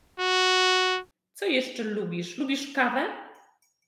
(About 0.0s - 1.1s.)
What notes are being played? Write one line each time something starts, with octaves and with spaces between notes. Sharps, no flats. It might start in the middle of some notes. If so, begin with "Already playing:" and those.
F#4